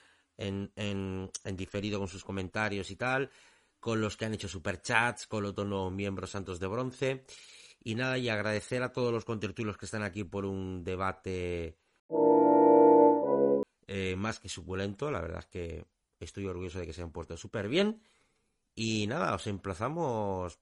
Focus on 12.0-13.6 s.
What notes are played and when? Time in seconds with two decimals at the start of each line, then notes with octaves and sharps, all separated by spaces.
12.13 A#2 E3 D4 A#4
13.22 C#2 B4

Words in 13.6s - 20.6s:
eh, más que suculento. La verdad es que estoy orgulloso de que se han puesto súper bien. Y nada, os emplazamos.